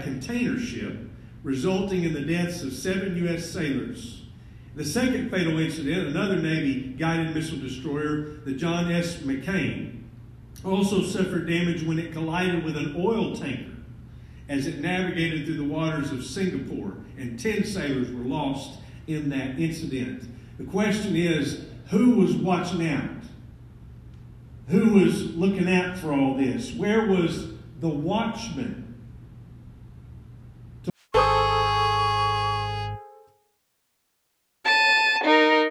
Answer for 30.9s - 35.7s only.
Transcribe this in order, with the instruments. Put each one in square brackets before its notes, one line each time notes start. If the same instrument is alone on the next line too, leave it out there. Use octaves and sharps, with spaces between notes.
[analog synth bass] G#1 [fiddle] G#4 [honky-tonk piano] A4 C5 D#6 [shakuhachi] C#6
[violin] A5 D#7
D#4 A#4